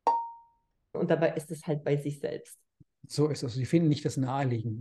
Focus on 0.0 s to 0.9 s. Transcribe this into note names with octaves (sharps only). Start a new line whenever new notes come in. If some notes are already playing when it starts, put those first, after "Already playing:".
A#5